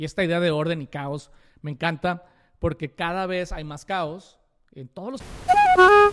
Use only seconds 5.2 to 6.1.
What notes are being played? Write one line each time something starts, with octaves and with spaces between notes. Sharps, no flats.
F#5
G#5
F#5
F#4
G#4